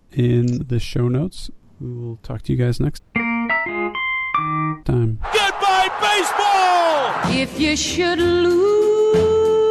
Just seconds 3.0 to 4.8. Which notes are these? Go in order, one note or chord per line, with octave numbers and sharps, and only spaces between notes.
A#3 A#4
E5 A#5 E6
G#3 F4
C6
D#3 D6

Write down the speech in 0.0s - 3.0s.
in the show notes. We will talk to you guys next